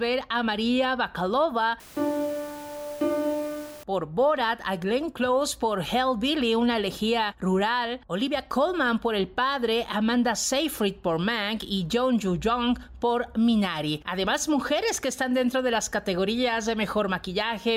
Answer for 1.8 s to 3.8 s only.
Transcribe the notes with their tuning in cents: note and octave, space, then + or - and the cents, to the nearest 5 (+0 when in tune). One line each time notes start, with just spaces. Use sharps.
D4 +0
D4 +25